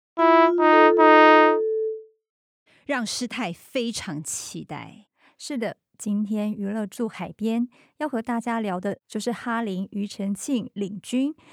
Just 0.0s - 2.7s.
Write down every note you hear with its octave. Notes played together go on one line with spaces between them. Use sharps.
E4 F4
F4
D#4
A4
D#4 F4
A4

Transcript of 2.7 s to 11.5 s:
让师太非常期待。是的，今天娱乐住海边要和大家聊的就是哈林、庾澄庆领军，